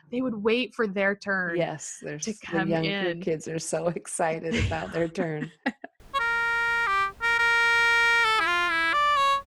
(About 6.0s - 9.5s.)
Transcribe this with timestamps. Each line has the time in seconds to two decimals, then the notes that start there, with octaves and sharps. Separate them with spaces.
6.14 C#5
6.19 A#4
6.87 G4
7.22 A#4
7.39 A#4
8.25 A4
8.40 E4
8.47 F4
8.70 E4
8.93 D5
9.17 C#5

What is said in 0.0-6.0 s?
They would wait for their turn. Yes, there's to the come younger in. kids are so excited about their turn.